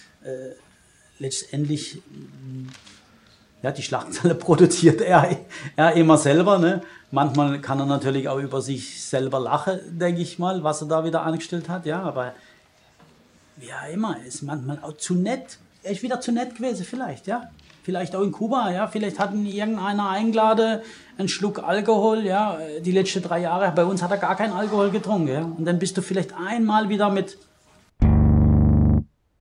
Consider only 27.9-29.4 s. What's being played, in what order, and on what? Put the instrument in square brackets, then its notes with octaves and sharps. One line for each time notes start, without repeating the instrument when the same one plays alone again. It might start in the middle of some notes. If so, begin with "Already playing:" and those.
[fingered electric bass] G1 D2